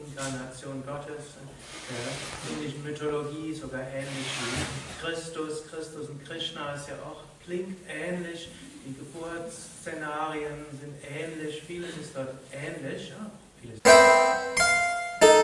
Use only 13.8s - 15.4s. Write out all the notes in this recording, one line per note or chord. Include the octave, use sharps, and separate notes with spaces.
B3 C4 C5 E5 G5 B5
F5 C6
D#4 A4